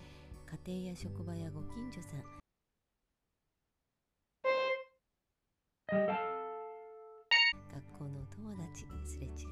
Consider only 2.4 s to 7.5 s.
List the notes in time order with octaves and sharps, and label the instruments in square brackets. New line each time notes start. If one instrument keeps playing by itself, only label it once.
[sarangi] C5
[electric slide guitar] G3 D#5
A4 F5 A5
[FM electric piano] A#5 C#7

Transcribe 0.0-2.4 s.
家庭や職場やご近所さん